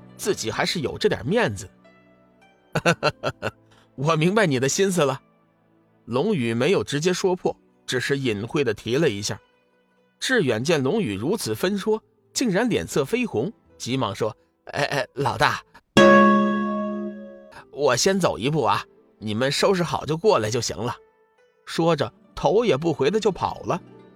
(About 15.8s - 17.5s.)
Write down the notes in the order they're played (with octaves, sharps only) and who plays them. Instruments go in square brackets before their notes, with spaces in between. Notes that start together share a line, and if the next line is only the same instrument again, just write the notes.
[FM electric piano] G#3 F4 D#5 [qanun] C#5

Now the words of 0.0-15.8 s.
自己还是有这点面子。我明白你的心思了。龙宇没有直接说破，只是隐晦的提了一下。志远见龙宇如此分说。竟然脸色绯红，急忙说：“哎哎，老大，